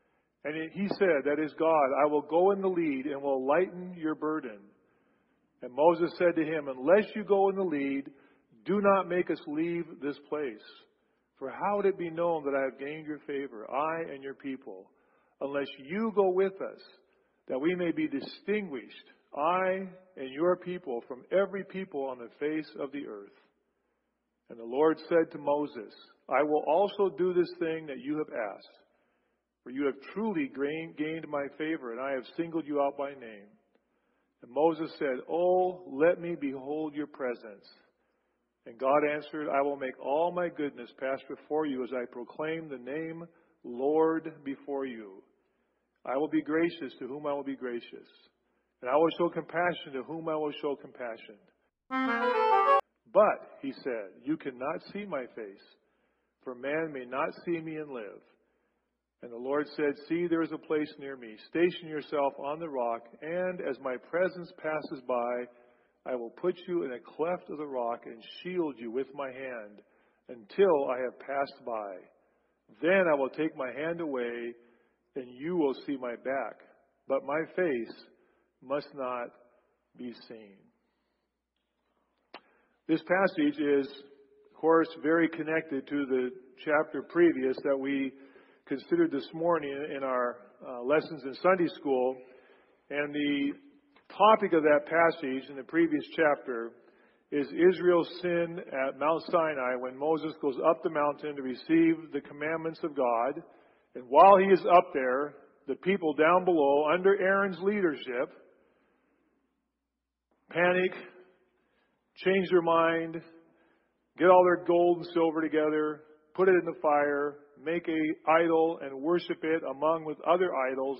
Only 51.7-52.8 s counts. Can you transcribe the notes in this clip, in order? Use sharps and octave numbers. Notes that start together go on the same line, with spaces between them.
C4
A#3
B4
A4
G4
C#5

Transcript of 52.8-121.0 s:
But, he said, you cannot see my face, for man may not see me and live. And the Lord said, See, there is a place near me. Station yourself on the rock, and as my presence passes by, I will put you in a cleft of the rock and shield you with my hand until I have passed by. Then I will take my hand away, and you will see my back, but my face must not be seen. This passage is, of course, very connected to the chapter previous that we considered this morning in our uh, lessons in Sunday school. And the topic of that passage in the previous chapter is Israel's sin at Mount Sinai when Moses goes up the mountain to receive the commandments of God. And while he is up there, the people down below, under Aaron's leadership, panic, change their mind, get all their gold and silver together, put it in the fire, make a idol and worship it among with other idols